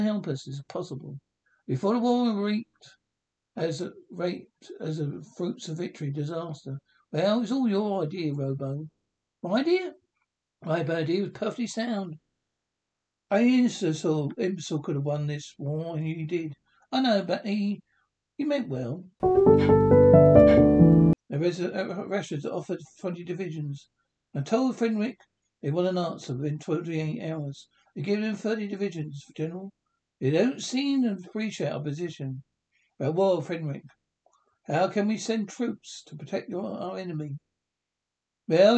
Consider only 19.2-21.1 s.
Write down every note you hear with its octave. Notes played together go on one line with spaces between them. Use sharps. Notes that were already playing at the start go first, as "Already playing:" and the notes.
F#4
G4
G1 A4
G1 A4
G1 B4
D3 E5
D2 D5
D2
E3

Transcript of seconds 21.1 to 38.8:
The Russians offered twenty divisions. I told Fenwick they want an answer within twenty-eight hours. They give them thirty divisions, General. They don't seem to appreciate our position. Well, well, Fenwick, how can we send troops to protect your, our enemy? Well,